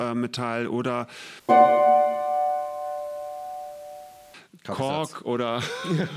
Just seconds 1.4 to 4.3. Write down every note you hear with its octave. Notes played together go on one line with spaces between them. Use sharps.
D5 F#5 C6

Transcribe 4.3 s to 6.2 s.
Kork oder